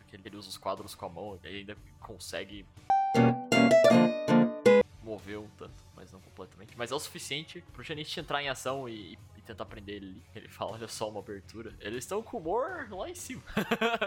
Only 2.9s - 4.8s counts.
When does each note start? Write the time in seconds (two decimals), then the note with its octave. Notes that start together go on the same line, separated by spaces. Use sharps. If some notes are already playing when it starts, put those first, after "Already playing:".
Already playing: G5
3.14 E2 B2 G3 A#3 C#4
3.52 E2 B2 G3 A#3 C#4 F5
3.71 E5
3.84 D5
3.90 D3 F3 A#3 D#5
4.28 D3 F3 A#3
4.66 G#3 B4